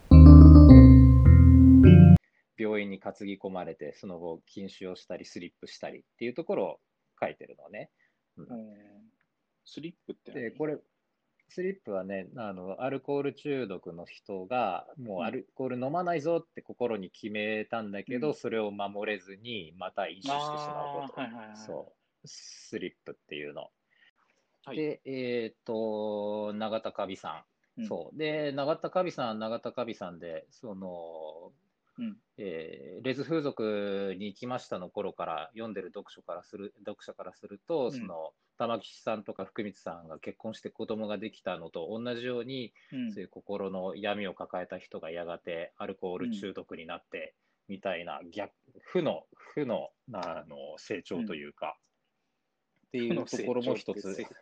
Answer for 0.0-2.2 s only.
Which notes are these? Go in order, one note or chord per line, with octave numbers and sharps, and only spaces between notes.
D#2 D#3 C4
D4
D#4
D4
C#2 B2 C4
E2 B2
F#2 D3 F3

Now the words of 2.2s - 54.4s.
病院に担ぎ込まれて、その後、禁酒をしたり、スリップしたりっていうところを書いてるのね。うんスリップってで、何これ、スリップはね、あの、アルコール中毒の人が、もうアルコール飲まないぞって心に決めたんだけど、うんそれを守れずに、また飲酒してしまうこと。はいはいはいそう。スリップっていうの。はいで、えっ、と、永田カビさん。うんそう。で、永田カビさん、永田カビさんで、その、うん。えーレズ風俗に行きましたの頃から読んでる読書からする読者からすると、うん。その玉木さんとか福光さんが結婚して子供ができたのと同じように、うん。そういう心の闇を抱えた人がやがてアルコール中毒になって、みたいな逆負の負のあの成長というか、っていうところも一つ。